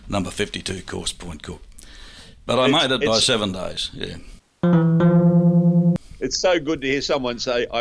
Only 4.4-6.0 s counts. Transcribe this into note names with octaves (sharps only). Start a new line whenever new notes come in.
F3
E3
F3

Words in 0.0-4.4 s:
number 52 course Point Cook. But I It's- made it by seven days. Yeah.